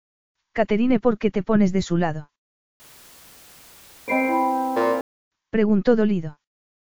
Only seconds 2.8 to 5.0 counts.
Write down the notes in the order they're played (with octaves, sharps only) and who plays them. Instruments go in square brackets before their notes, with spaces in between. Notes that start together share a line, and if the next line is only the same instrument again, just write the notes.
[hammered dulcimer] C4 B4 C5 [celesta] D#5 C7 D7
[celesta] E4 B5
[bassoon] A#2